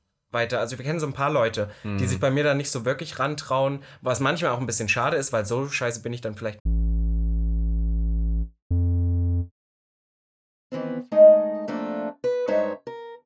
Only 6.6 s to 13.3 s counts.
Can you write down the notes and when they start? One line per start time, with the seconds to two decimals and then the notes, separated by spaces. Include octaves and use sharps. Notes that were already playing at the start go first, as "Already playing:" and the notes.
6.65 A1
8.71 F2
10.72 D#3 E3 B3 C4
11.12 G#3 A3 D#4 D#5
11.68 F2 A3 A#3 D4 F4
12.24 B4
12.47 G2 G#3 D#4 C5 C#5 E5
12.87 A#4